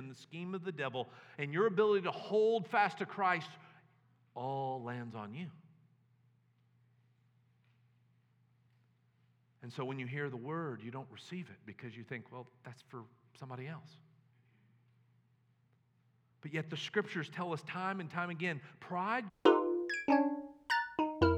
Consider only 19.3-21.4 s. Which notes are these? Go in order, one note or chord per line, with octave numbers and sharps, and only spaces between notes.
D#4 F4 G4 A4 B4
G#6 D7
C#4 D4 C#5
A#5 F#6 A6
D#4
F2 E4 A#4 F6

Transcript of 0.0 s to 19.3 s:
and the scheme of the devil, and your ability to hold fast to Christ all lands on you. And so when you hear the word, you don't receive it because you think, well, that's for somebody else. But yet the scriptures tell us time and time again pride